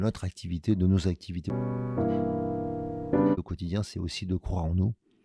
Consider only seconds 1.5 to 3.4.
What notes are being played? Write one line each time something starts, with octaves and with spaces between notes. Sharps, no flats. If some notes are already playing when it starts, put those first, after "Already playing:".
Already playing: B2 G3 C#4
G2 E3 A#3 E4
C#3 G3 B3 D4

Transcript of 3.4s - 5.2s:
au quotidien, c'est aussi de croire en nous,